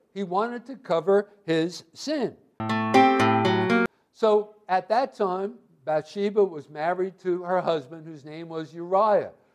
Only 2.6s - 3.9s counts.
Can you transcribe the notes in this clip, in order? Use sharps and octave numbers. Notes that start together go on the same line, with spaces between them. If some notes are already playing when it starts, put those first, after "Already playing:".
Already playing: A2
A3
C4 G4
A2
F#3
A#3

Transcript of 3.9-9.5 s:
So, at that time, Bathsheba was married to her husband, whose name was Uriah,